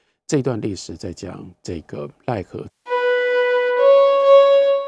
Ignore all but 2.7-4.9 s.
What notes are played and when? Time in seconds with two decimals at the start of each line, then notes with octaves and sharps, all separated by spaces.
2.88 B4
3.78 C#5
4.23 C#5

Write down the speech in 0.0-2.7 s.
这段历史，在讲这个奈何。